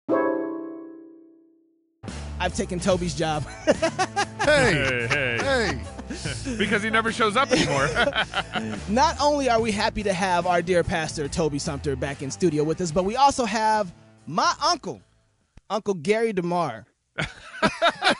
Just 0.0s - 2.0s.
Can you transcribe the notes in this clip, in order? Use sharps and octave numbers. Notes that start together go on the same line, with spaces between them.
D4 E4 G4 G#4 C5 C#5